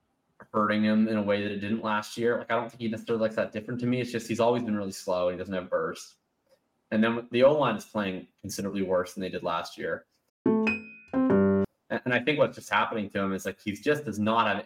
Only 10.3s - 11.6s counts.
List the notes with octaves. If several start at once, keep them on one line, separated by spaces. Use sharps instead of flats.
A3
D#7
C4
G2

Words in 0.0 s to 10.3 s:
hurting him in a way that it didn't last year. Like I don't think he necessarily likes that different to me. It's just he's always been really slow and he doesn't have burst. And then the O line is playing considerably worse than they did last year.